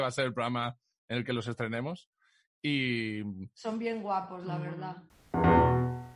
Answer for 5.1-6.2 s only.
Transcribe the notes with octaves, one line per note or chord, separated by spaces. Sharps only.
E2
E2
B2